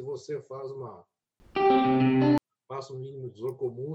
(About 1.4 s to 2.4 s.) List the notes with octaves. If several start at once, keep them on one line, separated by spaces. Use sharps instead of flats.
G4
C4
C3
C3
D4